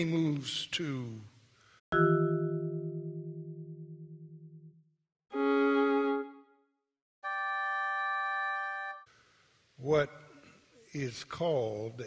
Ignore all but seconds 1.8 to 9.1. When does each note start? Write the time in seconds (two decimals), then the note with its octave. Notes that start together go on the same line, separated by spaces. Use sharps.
1.92 D#3 E3 F4 G4 E6 F#6
5.34 C#4 G#4
7.24 D5 G5